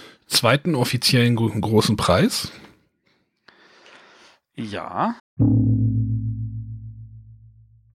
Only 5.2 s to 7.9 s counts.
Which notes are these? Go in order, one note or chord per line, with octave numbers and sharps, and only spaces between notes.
A#1 A2 C4 D4